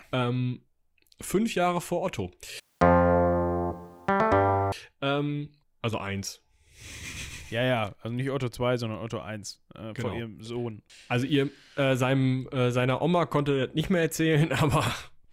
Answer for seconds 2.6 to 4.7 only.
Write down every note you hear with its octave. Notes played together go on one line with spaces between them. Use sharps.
F2 F3
G3
A3
G2 G3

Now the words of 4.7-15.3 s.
Ähm, also eins. Ja, ja, also nicht Otto 2, sondern Otto 1 äh, Genau. von ihrem Sohn. Also ihr, äh, seinem, äh, seiner Oma konnte er das nicht mehr erzählen, aber